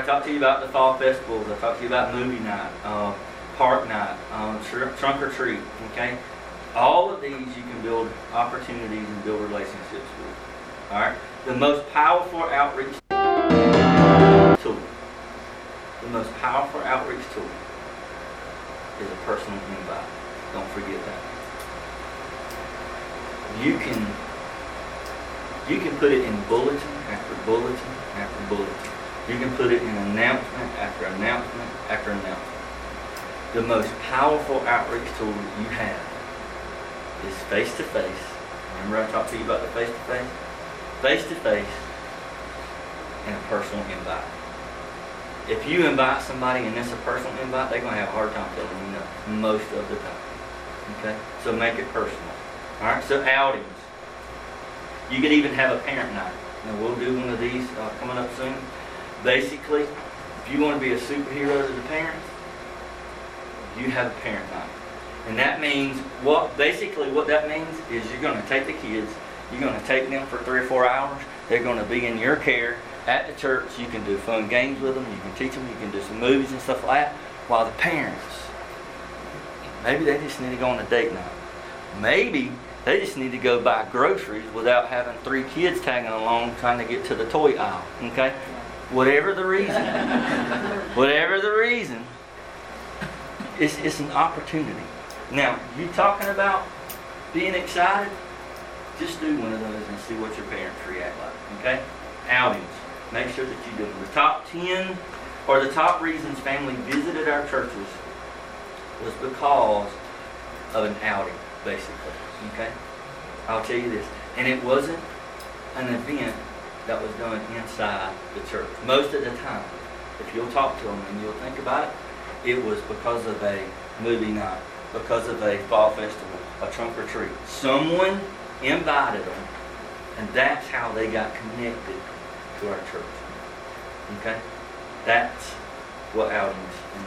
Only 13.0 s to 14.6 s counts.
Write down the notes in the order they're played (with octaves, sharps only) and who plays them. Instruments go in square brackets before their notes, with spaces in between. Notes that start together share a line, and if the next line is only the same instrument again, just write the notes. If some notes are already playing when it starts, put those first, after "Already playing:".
[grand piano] G4
F4
E4
[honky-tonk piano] F2 [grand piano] A#3 D4
[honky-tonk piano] F1
[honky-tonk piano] E3 [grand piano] D4 F4
[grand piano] E4 G4
[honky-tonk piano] G3 [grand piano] E4 G4
[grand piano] D4 F4